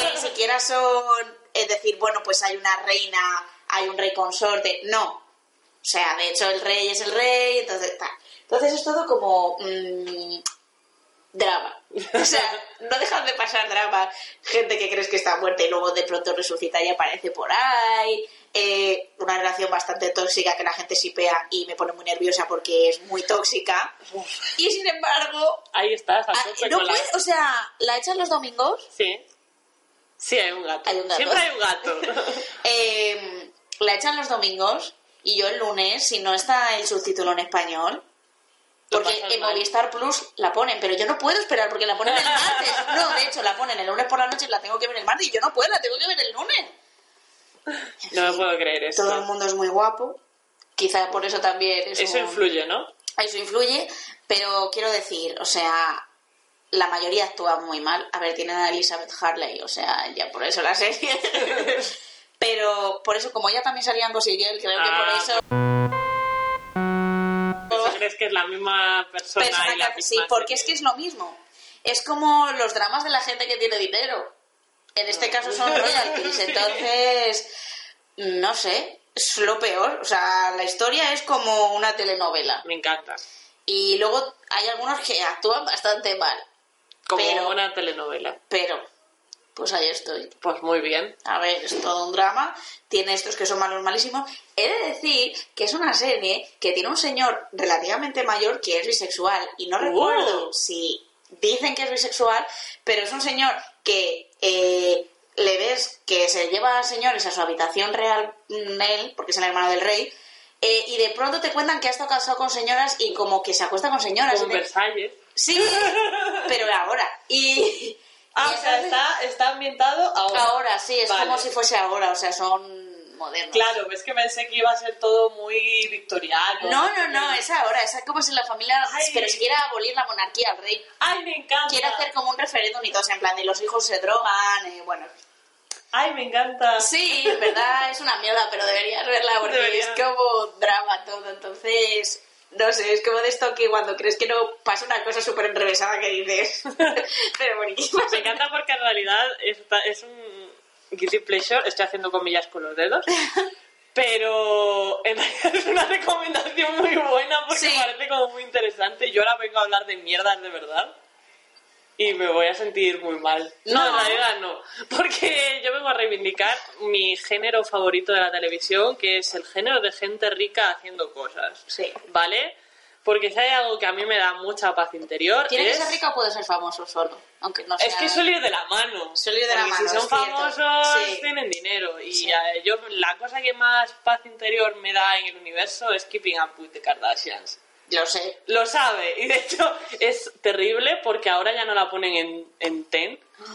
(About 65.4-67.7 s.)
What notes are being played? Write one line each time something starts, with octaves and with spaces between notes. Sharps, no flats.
B2
C5
F#3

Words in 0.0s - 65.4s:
ni siquiera son, es decir, bueno, pues hay una reina, hay un rey consorte. No. O sea, de hecho, el rey es el rey, entonces tal. Entonces es todo como. mm, drama. O sea, no dejan de pasar drama. Gente que crees que está muerta y luego de pronto resucita y aparece por ahí. Eh, una relación bastante tóxica que la gente sipea y me pone muy nerviosa porque es muy tóxica. Y sin embargo, Ahí estás, a ah, tope no con la- puede, o sea, la echan los domingos Sí. Sí, hay un gato. Hay un gato. Siempre hay un gato. Eh, la echan los domingos y yo el lunes, si no está el subtítulo en español, porque en mal. Movistar Plus la ponen, pero yo no puedo esperar porque la ponen el martes. No, de hecho, la ponen el lunes por la noche y la tengo que ver el martes y yo no puedo, la tengo que ver el lunes. No me puedo creer esto. Todo el mundo es muy guapo, quizá por eso también es Eso un- influye, ¿no? eso influye, pero quiero decir, o sea, la mayoría actúa muy mal. A ver, tienen a Elizabeth Harley, o sea, ya por eso la serie. pero por eso, como ella también salía en Gossip Girl, creo que Ah, por